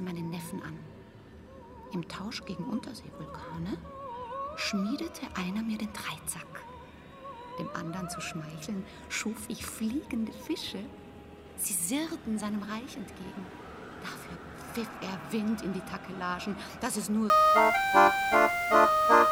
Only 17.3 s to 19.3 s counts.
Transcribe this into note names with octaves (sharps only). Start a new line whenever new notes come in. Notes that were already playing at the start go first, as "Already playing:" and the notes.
Already playing: D#5
A3 D#4 F5
G5
G3 D4 F4
A3 D4 F4 F5
A3 D4 F4 D#5
A#3 D4 F4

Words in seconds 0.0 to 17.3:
meinen Neffen an. Im Tausch gegen Unterseevulkane schmiedete einer mir den Dreizack dem anderen zu schmeicheln, schuf ich fliegende Fische. Sie sirrten seinem Reich entgegen. Dafür pfiff er Wind in die Takelagen, dass es nur